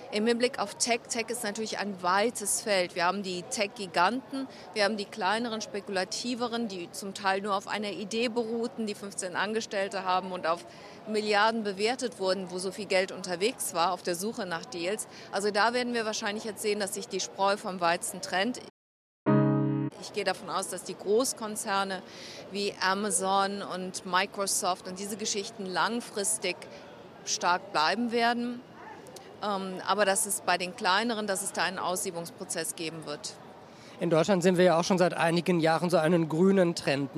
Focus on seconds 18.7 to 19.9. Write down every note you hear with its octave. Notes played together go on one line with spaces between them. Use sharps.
C#3 G#3 D#4